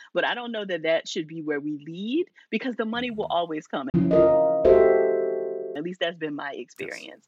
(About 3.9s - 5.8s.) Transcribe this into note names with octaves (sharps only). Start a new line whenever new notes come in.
F3 C#4 E4
F4 A#4 D#5
F#4 G4 A4 C5 E5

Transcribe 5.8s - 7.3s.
At least that's been my experience.